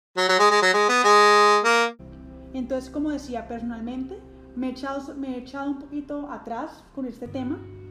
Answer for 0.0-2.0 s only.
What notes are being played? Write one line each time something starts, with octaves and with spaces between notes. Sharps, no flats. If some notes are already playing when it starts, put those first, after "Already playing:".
F#3
F#3
G#3
G#3
F#3
G#3
B3
G#3
A#3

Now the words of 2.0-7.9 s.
Entonces, como decía, personalmente me he echado, me he echado un poquito atrás con este tema